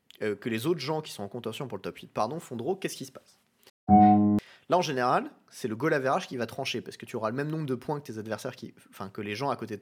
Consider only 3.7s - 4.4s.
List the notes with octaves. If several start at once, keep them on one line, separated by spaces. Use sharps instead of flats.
G#2 F#5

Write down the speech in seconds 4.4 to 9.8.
Là, en général, c'est le goal average qui va trancher, parce que tu auras le même nombre de points que tes adversaires, qui, enfin, que les gens à côté de